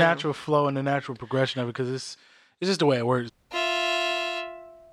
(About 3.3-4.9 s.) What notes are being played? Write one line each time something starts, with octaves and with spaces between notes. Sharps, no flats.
F4 E5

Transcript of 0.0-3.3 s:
natural flow and the natural progression of it because it's it's just the way it works.